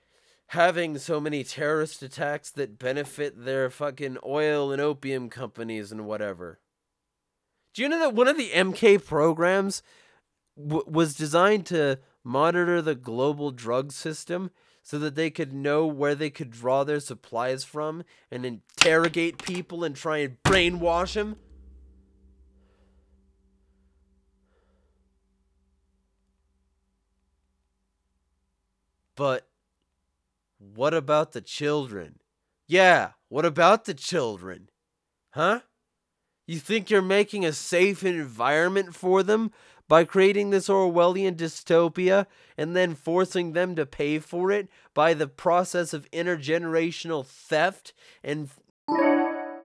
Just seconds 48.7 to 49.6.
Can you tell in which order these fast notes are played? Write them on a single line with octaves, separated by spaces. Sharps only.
D4 E4 D#5 C#5 F#5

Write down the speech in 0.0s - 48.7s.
having so many terrorist attacks that benefit their fucking oil and opium companies and whatever. Do you know that one of the MK programs w- was designed to monitor the global drug system so that they could know where they could draw their supplies from and interrogate people and try and brainwash them? But what about the children? Yeah, what about the children? Huh? You think you're making a safe environment for them by creating this Orwellian dystopia and then forcing them to pay for it by the process of intergenerational theft and,